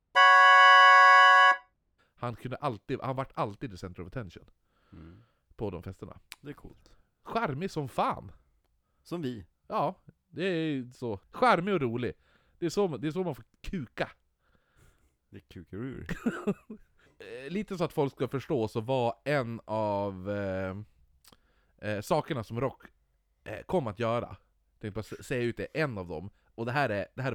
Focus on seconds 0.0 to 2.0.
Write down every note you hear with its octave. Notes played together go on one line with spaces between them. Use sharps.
C#5 F#5 B5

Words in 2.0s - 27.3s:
han kunde alltid, han vart alltid the center of attention Mm. på de festerna. Det är coolt. Charmig som fan! Som vi. Ja, det är så. Charmig och rolig. Det är så, det är så man får kuka. Det är kukurur. Eh, lite så att folk ska förstå så var en av eh, eh, sakerna som Rock eh, kom att göra, tänkte bara säga ut det, en av dem, och det här är, det här är